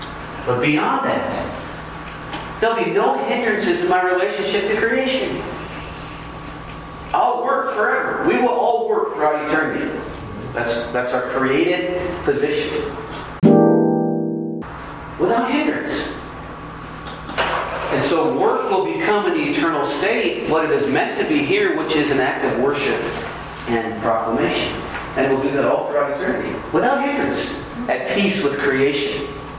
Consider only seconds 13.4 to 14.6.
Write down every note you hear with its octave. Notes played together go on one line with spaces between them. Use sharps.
E3 G#3 A#3 D4 G4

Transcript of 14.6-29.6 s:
Without hindrance. And so work will become in the eternal state what it is meant to be here, which is an act of worship and proclamation. And we'll do that all throughout eternity. Without hindrance. At peace with creation.